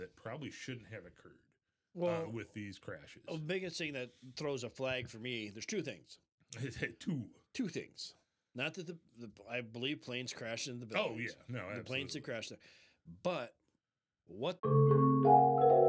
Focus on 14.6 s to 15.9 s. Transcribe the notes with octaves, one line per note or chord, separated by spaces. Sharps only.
C#3 A3 G#4 A4 C#6
C4 G#4 C#6
G#4 A#4 F5 F#5 G#5
A#4 B4 F#5 E6
F#4 C5 E5 F5 G5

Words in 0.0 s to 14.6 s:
that probably shouldn't have occurred Well, uh, with these crashes. the biggest thing that throws a flag for me, there's two things. Two. Two things. Not that the, the I believe planes crashed into the Oh yeah, no, the planes that crashed there. But what